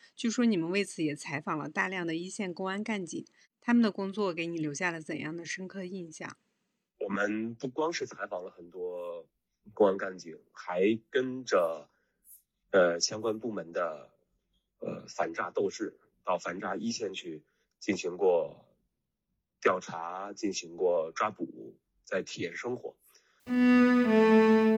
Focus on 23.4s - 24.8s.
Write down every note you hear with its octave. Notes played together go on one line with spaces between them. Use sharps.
B3
A3